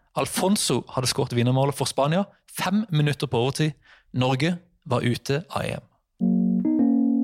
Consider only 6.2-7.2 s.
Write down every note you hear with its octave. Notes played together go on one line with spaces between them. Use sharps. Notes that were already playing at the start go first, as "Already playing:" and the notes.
Already playing: F#3 A#3
B3 D#4
A#3 C#4